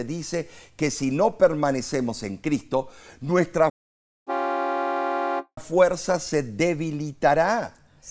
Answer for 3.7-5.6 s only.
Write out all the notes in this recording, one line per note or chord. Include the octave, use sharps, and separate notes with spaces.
C#4 F4 G4